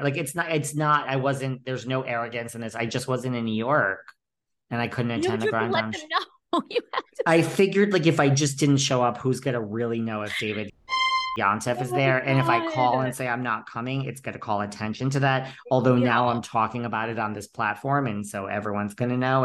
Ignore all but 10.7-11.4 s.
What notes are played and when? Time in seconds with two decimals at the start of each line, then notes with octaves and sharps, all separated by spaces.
10.90 C6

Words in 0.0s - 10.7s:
Like it's not it's not I wasn't there's no arrogance in this. I just wasn't in New York and I couldn't attend the Grand Dame. I figured like if I just didn't show up, who's gonna really know if David